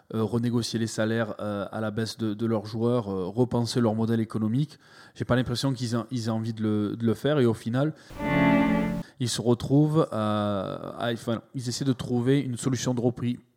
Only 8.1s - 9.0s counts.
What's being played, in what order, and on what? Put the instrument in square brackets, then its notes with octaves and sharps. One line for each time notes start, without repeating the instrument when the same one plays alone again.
[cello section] C#3 F3 A3 C#4 [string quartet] D4